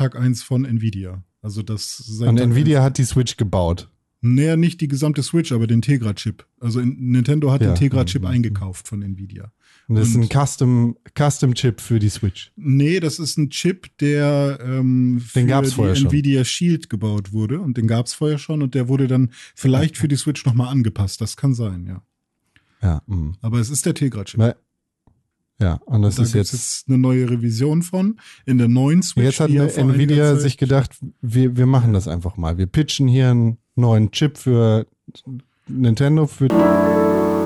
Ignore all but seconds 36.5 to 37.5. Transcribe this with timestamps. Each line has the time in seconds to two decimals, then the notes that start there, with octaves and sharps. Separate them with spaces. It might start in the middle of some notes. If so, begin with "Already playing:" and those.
Already playing: F#2 E3 A3 D4
36.59 E4
36.85 A4
37.11 F#4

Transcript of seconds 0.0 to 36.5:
Tag eins von Nvidia. Also das Und Tag Nvidia hat die Switch gebaut. Naja, nicht die gesamte Switch, aber den Tegra-Chip. Also in, Nintendo hat Ja. den Tegra-Chip eingekauft von Nvidia. Und das ist Und- ein Custom, Custom Chip für die Switch. Nee, das ist ein Chip, der ähm, für Den gab's die vorher schon. Nvidia Shield gebaut wurde. Und den gab's vorher schon und der wurde dann vielleicht für die Switch nochmal angepasst. Das kann sein, ja. Ja, mh. Aber es ist der Tegra-Chip. Ja, und das Da ist jetzt, jetzt eine neue Revision von. In der neuen Switch. jetzt hat die Nvidia sich gedacht, wir, wir machen das einfach mal. Wir pitchen hier einen neuen Chip für Nintendo für